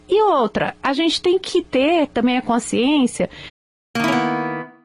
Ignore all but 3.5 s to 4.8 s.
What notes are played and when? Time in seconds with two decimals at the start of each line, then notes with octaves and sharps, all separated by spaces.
3.95 A#3
4.00 D#3
4.04 E4
4.08 C#4
4.12 B3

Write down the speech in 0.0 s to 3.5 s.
E outra, a gente tem que ter também a consciência